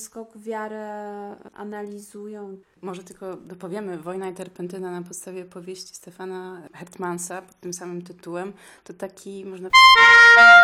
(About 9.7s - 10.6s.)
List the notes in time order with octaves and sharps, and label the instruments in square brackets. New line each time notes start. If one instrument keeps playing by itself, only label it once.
[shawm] C6
A#4
F5